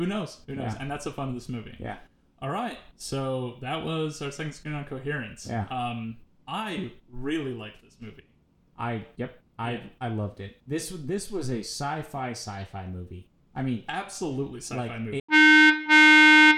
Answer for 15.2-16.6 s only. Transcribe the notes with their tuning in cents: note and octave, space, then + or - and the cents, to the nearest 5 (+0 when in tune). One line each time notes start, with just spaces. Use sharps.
D#4 -20
D#4 -25